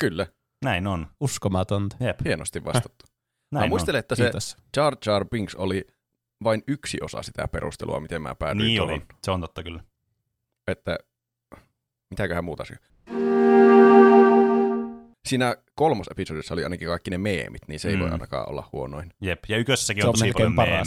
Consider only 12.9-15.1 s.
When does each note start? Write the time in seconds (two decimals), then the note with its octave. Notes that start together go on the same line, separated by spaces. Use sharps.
13.12 A#3 G4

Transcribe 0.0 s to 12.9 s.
Kyllä, näin on. Uskomatonta. Jep, hienosti vastattu. näin Mä muistelen, että se Kiitos. Jar Jar Binks oli vain yksi osa sitä perustelua, miten mä on. päädyin Niin tuohon. oli, se on totta kyllä. Että mitäköhän muuta asia.